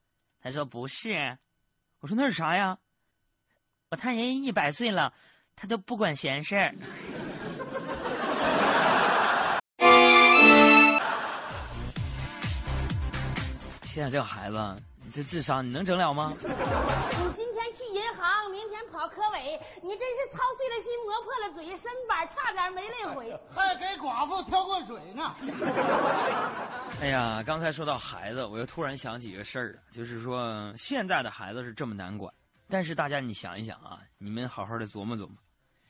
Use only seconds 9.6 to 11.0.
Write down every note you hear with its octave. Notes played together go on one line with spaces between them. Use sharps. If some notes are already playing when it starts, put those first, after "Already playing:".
B3 F4 G#4 D6
A3 D4 A4 E6